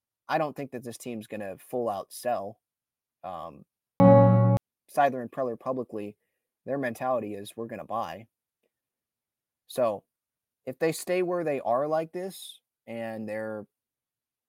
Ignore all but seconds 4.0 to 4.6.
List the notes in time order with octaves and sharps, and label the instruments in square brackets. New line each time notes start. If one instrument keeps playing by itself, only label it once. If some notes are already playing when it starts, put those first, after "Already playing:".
Already playing: [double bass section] A#2 F#3 C#4